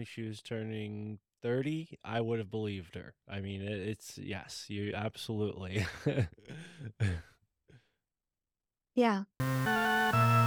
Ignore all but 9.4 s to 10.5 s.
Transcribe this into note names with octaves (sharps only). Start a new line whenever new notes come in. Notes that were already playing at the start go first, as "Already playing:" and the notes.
Already playing: C3
A3 F#5
F5
F#5
A#2 E5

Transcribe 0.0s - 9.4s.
she was turning 30, I would have believed her. I mean, it, it's yes, you absolutely. Yeah.